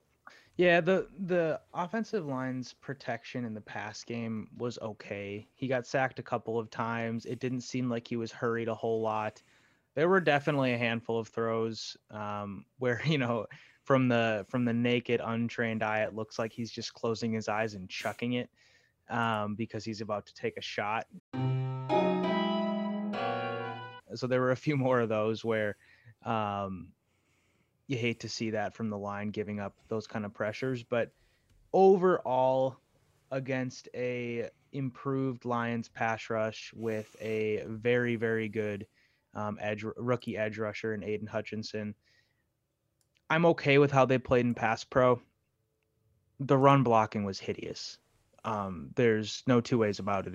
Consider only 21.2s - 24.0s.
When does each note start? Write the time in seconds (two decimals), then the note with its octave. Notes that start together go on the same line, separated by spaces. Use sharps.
21.33 C3 C4
21.89 C#3 F#3 D#4 D#5 G#5
22.23 G#3 C4 E4 B5
23.13 A#2 A#3 B3 C#5 G5
23.63 B4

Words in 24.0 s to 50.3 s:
So there were a few more of those where um, you hate to see that from the line giving up those kind of pressures. But overall, against a improved Lions pass rush with a very very good um, edge rookie edge rusher in Aidan Hutchinson. I'm okay with how they played in pass pro. The run blocking was hideous. Um, there's no two ways about it.